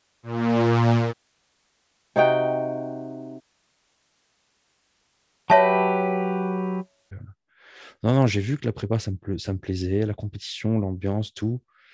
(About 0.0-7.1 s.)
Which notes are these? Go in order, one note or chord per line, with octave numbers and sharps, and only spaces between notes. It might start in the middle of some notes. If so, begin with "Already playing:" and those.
A#2
C3 D#4 F#4 G5
F#3 G4 B4 C#5 E5 A5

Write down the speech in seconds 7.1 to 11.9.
euh. Non, non, j'ai vu que la prépa, ça me, pla- ça me plaisait, la compétition, l'ambiance, tout,